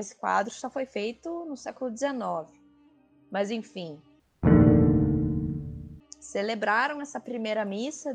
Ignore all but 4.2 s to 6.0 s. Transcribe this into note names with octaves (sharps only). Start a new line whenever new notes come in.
F1 A#1 D#2 D3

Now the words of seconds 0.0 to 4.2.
esse quadro só foi feito no século XIX. Mas, enfim,